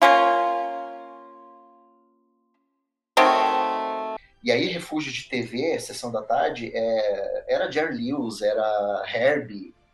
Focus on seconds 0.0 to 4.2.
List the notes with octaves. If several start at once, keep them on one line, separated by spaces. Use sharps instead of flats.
A#3 C#4 F4
D#3 F#3 A3 C4